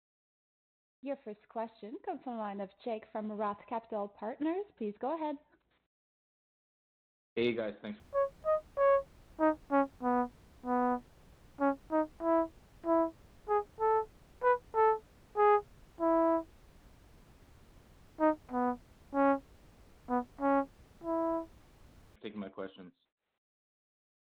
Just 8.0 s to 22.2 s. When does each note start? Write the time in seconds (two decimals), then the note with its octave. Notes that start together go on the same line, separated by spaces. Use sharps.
8.14 C#5
8.46 D#5
8.77 C#5
9.40 D#4
9.71 C#4
10.03 B3
10.66 B3
11.60 C#4
11.92 D#4
12.23 E4
12.86 E4
13.48 G#4
13.80 A4
14.43 B4
14.75 A4
15.37 G#4
16.00 E4
18.20 D#4
18.51 B3
19.14 C#4
20.09 B3
20.41 C#4
21.03 E4